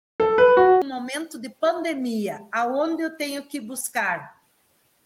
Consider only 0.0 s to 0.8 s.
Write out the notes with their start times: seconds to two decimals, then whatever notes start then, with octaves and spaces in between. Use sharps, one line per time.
0.20 A4
0.38 B4
0.57 F#4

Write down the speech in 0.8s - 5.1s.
momento de pandemia, aonde eu tenho que buscar